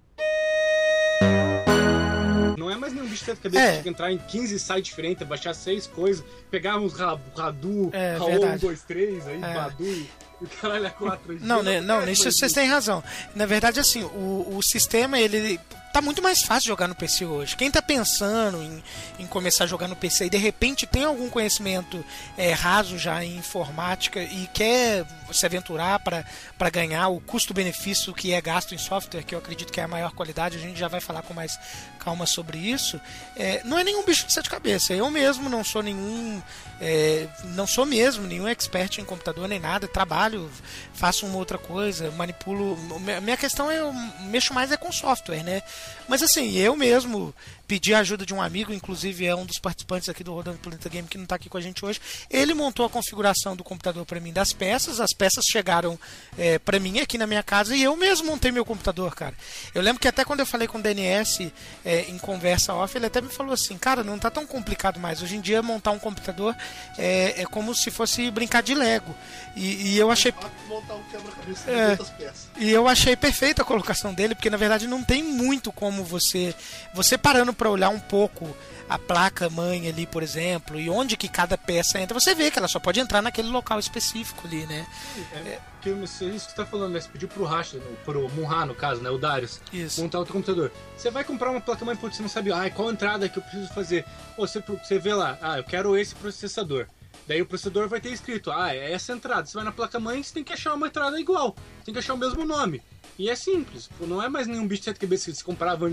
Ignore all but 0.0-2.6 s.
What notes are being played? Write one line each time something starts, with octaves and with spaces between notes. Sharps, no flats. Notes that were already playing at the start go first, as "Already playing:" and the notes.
D#5
G2
E2 G#3 F#6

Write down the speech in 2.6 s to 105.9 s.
não é mais nenhum bicho de sete cabeças. É. Tem que entrar em 15 sites diferentes, baixar seis coisas, pegar uns ra- Radu, É, Raul verdade. 1, 2, 3, aí, É. Badu e o caralho a 4. Não, né, não, nisso vocês têm razão. Na verdade, assim, o, o sistema, ele tá muito mais fácil jogar no PC hoje. Quem tá pensando em, em começar a jogar no PC e de repente tem algum conhecimento é, raso já em informática e quer se aventurar para ganhar o custo-benefício que é gasto em software, que eu acredito que é a maior qualidade, a gente já vai falar com mais calma sobre isso, é, não é nenhum bicho de sete cabeças. Eu mesmo não sou nenhum. É, não sou mesmo nenhum expert em computador nem nada, trabalho, faço uma outra coisa, manipulo. Minha questão é eu mexo mais é com software, né? Mas assim, eu mesmo pedi a ajuda de um amigo, inclusive é um dos participantes aqui do Rodando Planeta Game que não está aqui com a gente hoje. Ele montou a configuração do computador para mim das peças, as peças chegaram é, para mim aqui na minha casa e eu mesmo montei meu computador, cara. Eu lembro que até quando eu falei com o DNS é, em conversa off, ele até me falou assim, cara, não tá tão complicado mais. Hoje em dia montar um computador é, é como se fosse brincar de Lego. E, e eu achei. Montar um quebra-cabeça É. peças. E eu achei perfeita a colocação dele, porque na verdade não tem muito como você. Você parando para olhar um pouco a placa mãe ali, por exemplo, e onde que cada peça entra, você vê que ela só pode entrar naquele local específico ali, né? É, que isso que você tá falando, né? Você pediu pro Racha, pro Munha, no caso, né? O Darius, Isso. montar outro computador. Você vai comprar uma placa mãe porque você não sabe, ah, qual entrada que eu preciso fazer. Pô, você, você vê lá, ah, eu quero esse processador. Daí o processador vai ter escrito, ah, é essa entrada. Você vai na placa mãe, você tem que achar uma entrada igual. Tem que achar o mesmo nome. E é simples, não é mais nenhum bicho de sete cabeças que você comprava e